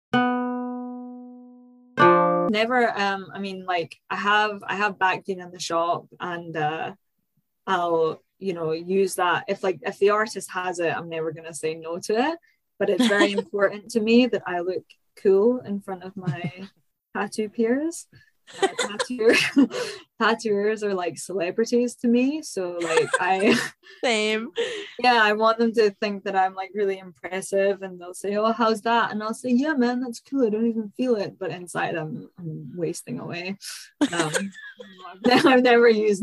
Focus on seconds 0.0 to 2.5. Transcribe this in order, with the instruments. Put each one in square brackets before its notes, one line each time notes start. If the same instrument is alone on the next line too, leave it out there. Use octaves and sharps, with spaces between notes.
[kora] B3
F3 D4 C5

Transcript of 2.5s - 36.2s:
never. Um, I mean, like I have, I have Bactine in the shop, and uh, I'll, you know, use that. If like if the artist has it, I'm never gonna say no to it. But it's very important to me that I look cool in front of my tattoo peers. Uh, tattoo tattooers are like celebrities to me, so like I. Same. yeah, I want them to think that I'm like really impressive and they'll say, Oh, how's that? And I'll say, Yeah, man, that's cool. I don't even feel it. But inside I'm I'm wasting away. Um, I've I've never used